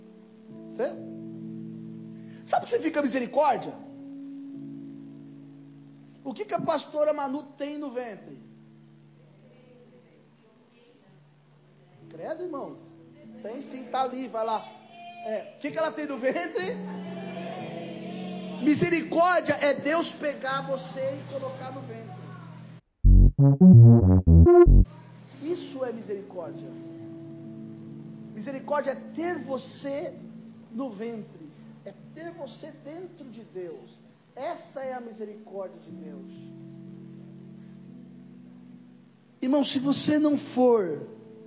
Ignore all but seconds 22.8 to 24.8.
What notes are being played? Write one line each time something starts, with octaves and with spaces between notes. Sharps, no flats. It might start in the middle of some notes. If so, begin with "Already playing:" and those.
F#1
C#3
F#3
A#2
F#2
E2
F4
F#1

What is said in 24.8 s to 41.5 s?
Isso é misericórdia. Misericórdia é ter você no ventre, é ter você dentro de Deus. Essa é a misericórdia de Deus. Irmão, se você não for,